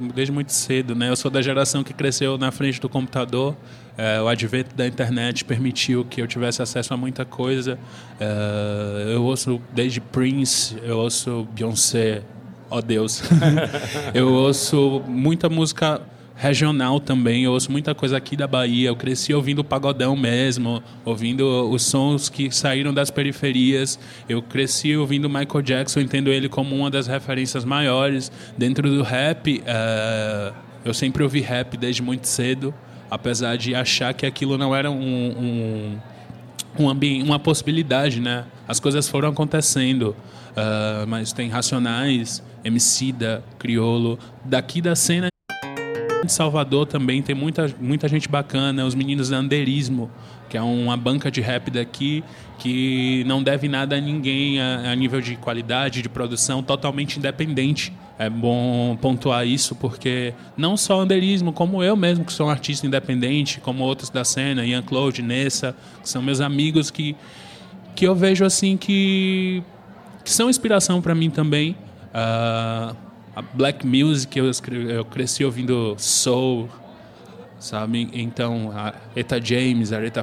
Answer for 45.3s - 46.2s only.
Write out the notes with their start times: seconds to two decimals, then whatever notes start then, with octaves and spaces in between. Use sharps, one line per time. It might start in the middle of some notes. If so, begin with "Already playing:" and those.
45.49 G5
45.62 C#3
45.77 A#4
45.95 A#2
46.09 A4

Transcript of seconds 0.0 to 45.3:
desde muito cedo, né? Eu sou da geração que cresceu na frente do computador. É, o advento da internet permitiu que eu tivesse acesso a muita coisa. É, eu ouço desde Prince, eu ouço Beyoncé, ó oh Deus. eu ouço muita música regional também. Eu ouço muita coisa aqui da Bahia. Eu cresci ouvindo pagodão mesmo, ouvindo os sons que saíram das periferias. Eu cresci ouvindo Michael Jackson, entendo ele como uma das referências maiores. Dentro do rap, uh, eu sempre ouvi rap desde muito cedo, apesar de achar que aquilo não era um, um, um ambiente, uma possibilidade, né? As coisas foram acontecendo. Uh, mas tem Racionais, Emicida, Criolo. Daqui da cena